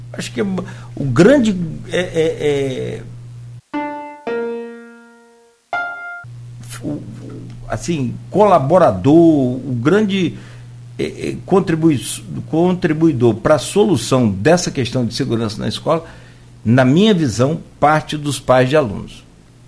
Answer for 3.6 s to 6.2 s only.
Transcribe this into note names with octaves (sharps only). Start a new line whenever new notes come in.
D4
A#3
F5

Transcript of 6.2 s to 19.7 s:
o, assim colaborador, o grande é, é, contribui, contribuidor para a solução dessa questão de segurança na escola, na minha visão, parte dos pais de alunos.